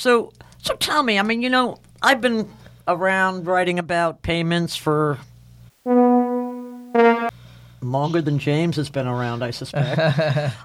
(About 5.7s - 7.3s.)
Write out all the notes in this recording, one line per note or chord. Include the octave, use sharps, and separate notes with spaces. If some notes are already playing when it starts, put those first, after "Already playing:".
B3
A#3